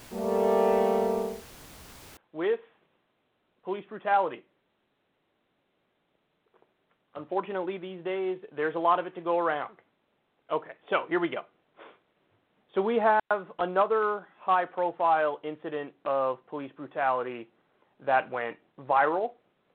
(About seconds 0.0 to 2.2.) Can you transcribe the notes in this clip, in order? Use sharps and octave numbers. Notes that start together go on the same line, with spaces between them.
G3 A3 A#3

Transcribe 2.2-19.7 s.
with police brutality. Unfortunately, these days, there's a lot of it to go around. Okay, so here we go. So we have another high profile incident of police brutality that went viral.